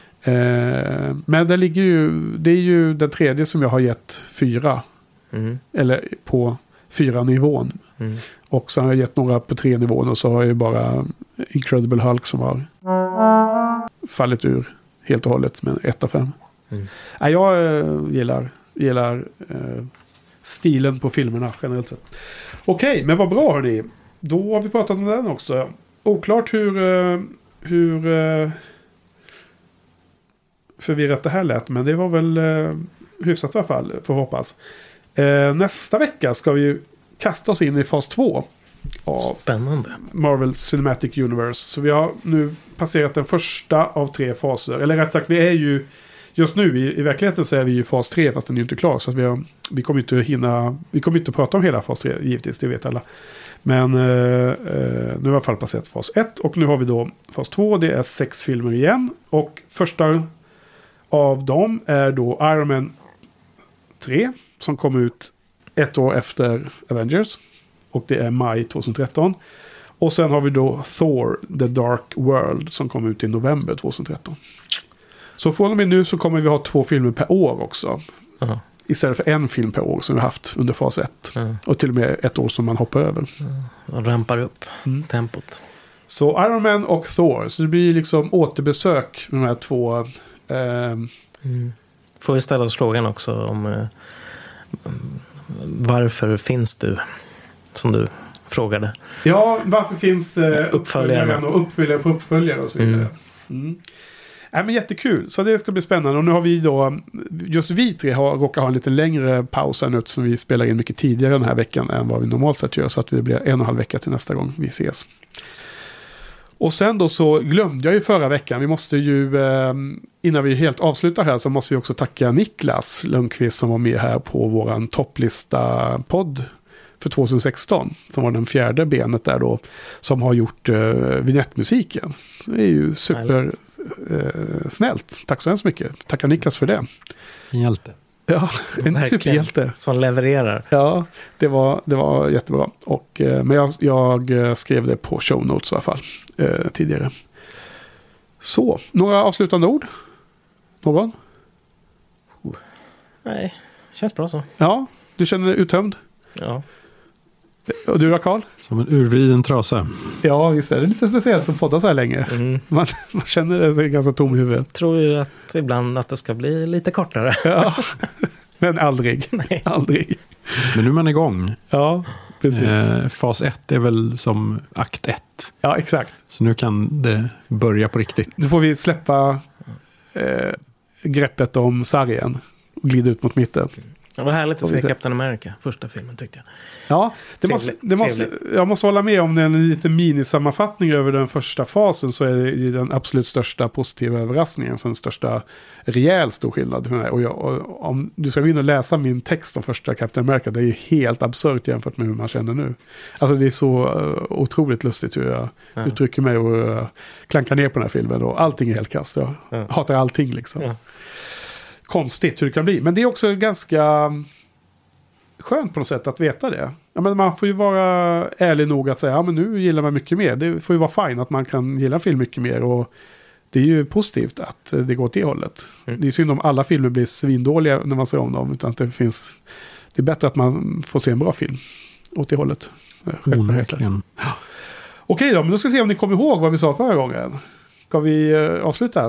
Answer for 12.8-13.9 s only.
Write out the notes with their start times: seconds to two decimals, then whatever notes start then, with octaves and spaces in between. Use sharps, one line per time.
12.84 F#3
13.14 A3
13.51 A#3